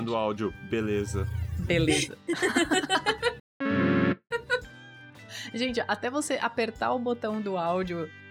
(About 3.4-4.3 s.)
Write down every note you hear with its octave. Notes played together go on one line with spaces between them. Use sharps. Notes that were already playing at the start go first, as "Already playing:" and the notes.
G2 C3 F3 A3 C#4